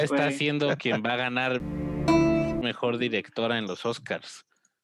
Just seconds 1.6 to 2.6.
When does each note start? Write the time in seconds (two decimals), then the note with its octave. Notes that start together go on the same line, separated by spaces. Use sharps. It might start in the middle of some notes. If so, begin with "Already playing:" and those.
Already playing: D2 D3 F3
2.08 E4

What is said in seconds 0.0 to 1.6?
está güey. haciendo quien va a ganar